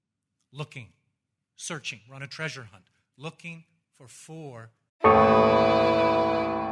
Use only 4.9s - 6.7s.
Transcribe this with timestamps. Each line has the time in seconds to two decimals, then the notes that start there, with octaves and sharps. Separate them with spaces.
5.04 A1 D#2 E4 A4 B4 C#6 D#6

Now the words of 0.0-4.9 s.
looking, searching, run a treasure hunt, looking for four